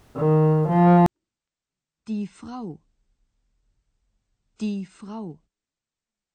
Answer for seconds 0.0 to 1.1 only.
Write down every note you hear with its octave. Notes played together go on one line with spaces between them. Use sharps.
D#3
F3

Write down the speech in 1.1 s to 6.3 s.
Die Frau. Die Frau.